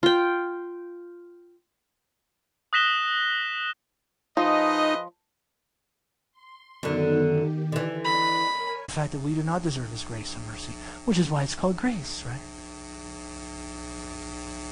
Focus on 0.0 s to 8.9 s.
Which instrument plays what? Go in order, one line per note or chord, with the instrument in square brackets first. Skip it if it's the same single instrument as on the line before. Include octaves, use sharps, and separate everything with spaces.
[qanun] F4 G5
[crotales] D#6 F#6 A#6 B6 E7 G7
[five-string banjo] F3 [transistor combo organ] D#4 [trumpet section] G#4 B4 D#5
[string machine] C6
[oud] F#2 D3 [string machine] D#3 B3 D#4
[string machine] D#3 G4
[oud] D3 E3
[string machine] D5 D#5 F#6 [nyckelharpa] B5
[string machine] A#4 C#5 G#5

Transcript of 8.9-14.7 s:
fact that we do not deserve His grace and mercy, which is why it's called grace, right?